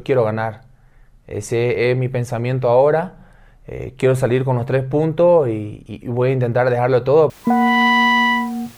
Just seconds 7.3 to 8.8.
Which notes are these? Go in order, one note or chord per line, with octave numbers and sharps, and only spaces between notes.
A#3 F#5 B5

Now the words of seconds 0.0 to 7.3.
quiero ganar. Ese es mi pensamiento ahora. Eh, quiero salir con los tres puntos y, voy a intentar dejarlo todo